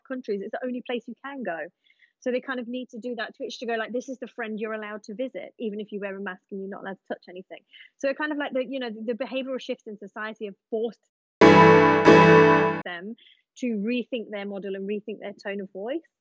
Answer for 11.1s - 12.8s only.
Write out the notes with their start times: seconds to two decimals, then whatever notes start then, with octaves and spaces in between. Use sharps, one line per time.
11.41 G2 E3 A3 B5
12.05 G2 E3 A3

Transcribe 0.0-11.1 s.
countries it's the only place you can go. So they kind of need to do that twitch to go like, this is the friend you're allowed to visit, even if you wear a mask and you're not allowed to touch anything. So kind of like the, you know, the, the behavioral shifts in society have forced